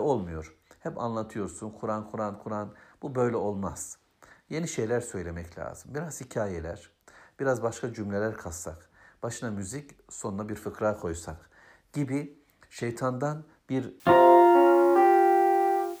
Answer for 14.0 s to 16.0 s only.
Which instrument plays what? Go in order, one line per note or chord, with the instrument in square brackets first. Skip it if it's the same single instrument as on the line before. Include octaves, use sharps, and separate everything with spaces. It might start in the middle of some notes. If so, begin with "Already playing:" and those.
[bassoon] C3 [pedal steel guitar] F4 A#5
[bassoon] C#4
G4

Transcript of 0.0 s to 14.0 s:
olmuyor. Hep anlatıyorsun Kur'an, Kur'an, Kur'an. Bu böyle olmaz. Yeni şeyler söylemek lazım. Biraz hikayeler, biraz başka cümleler kassak, başına müzik, sonuna bir fıkra koysak gibi şeytandan bir